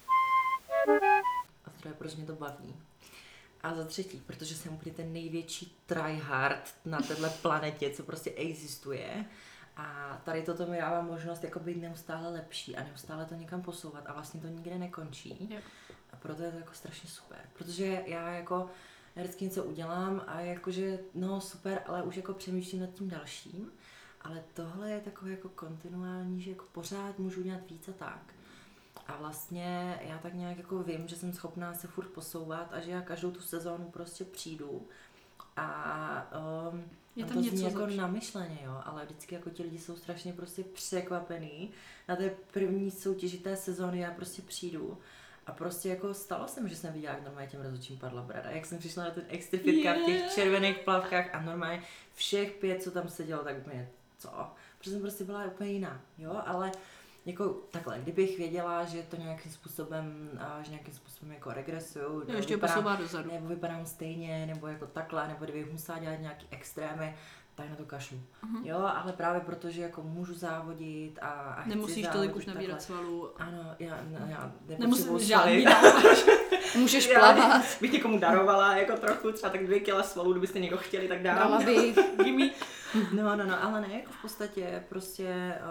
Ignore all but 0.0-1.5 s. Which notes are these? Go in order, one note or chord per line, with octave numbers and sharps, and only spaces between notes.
C6
C#5 E5
D4 G#4
G4 G#5
B5